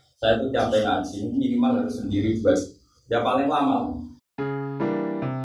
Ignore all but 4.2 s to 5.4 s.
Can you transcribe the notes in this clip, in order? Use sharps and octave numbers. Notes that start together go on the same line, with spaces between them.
C#3 G#4
E3 G3 A#3 D4
C3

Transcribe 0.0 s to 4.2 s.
Saya tuh capek ngaji minimal harus sendiri buat ya paling lama.